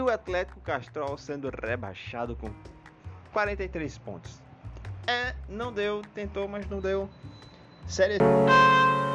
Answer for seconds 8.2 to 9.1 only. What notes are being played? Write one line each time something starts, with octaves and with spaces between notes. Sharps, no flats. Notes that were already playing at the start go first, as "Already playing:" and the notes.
Already playing: C#3 F#3 A3
C5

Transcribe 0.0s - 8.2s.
o Atlético Castrol sendo rebaixado com 43 pontos. É, não deu, tentou, mas não deu. Série